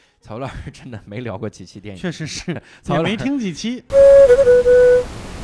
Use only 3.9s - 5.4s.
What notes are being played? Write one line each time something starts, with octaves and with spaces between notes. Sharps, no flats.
C#5
B4
C#5
B4
B4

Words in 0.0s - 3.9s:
草薇老师真的没聊过几期电影，确实是，也没听几期。